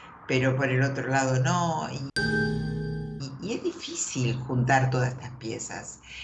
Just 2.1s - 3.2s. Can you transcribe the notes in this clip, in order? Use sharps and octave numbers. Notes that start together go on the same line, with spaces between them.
A#1 B2 D#3 A3 G4 G#4 G6